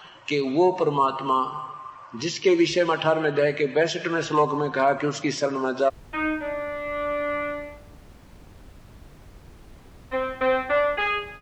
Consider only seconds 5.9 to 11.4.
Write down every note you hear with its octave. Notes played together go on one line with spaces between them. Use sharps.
D#4
D4
C4
C4
D4
G#4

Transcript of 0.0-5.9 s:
कि वो परमात्मा जिसके विषय में अठारहवें अध्याय के बैसठवें श्लोक में कहा कि उसकी शरण में जा